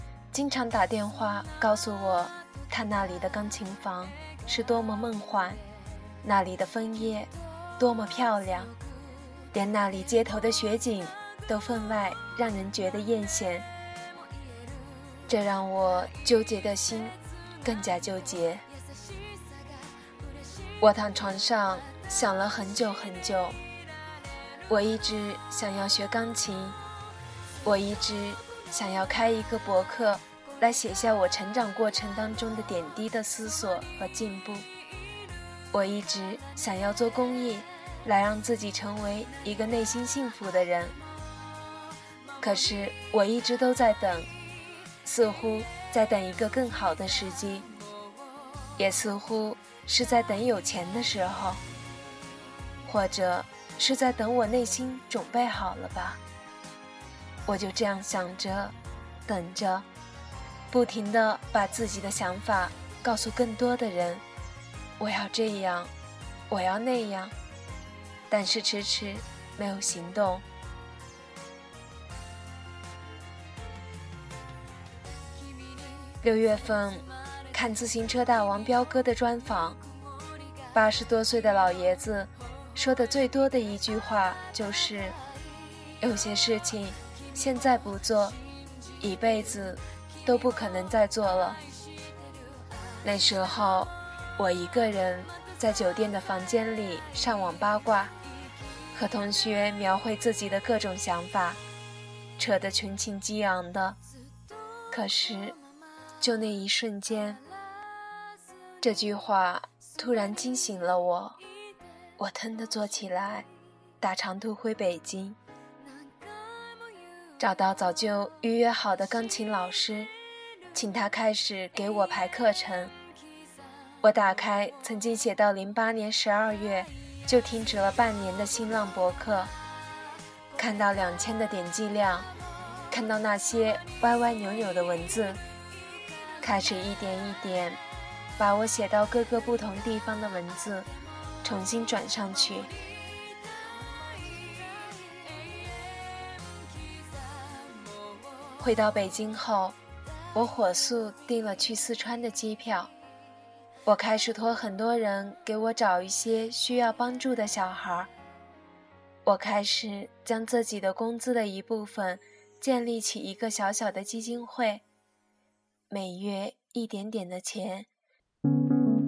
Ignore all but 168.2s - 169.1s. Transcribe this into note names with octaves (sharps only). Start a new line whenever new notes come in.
D3 B3 C#4
B3 C#4
A3